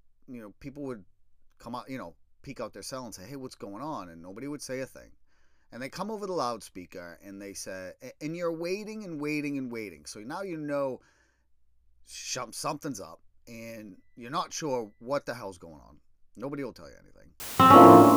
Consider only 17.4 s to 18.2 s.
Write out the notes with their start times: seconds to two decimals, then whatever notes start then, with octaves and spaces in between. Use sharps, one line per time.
17.59 C4
17.69 A2 F3 A#3 C#4 D4 F4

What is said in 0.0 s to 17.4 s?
you know people would come out, you know, peek out their cell and say, "Hey, what's going on?" and nobody would say a thing. And they come over the loudspeaker and they say, and you're waiting and waiting and waiting. So now you know something's up and you're not sure what the hell's going on. Nobody will tell you anything.